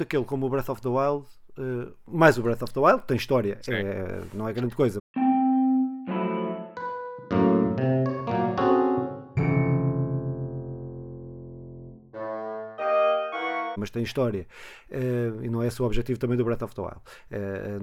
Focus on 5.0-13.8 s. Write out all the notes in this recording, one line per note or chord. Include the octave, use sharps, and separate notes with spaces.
C4 G5
F#2 F3 F#3 A3 E4
B4
F#2 A2 A#3
C3
C#5
A#2 F#3 A#3
C4 C#4 F#4 G#4 A4
F1 C#3 E3 C#4 C#7 D7
A2
A#3 G4 D#5
E3 A#3 F#5 C#6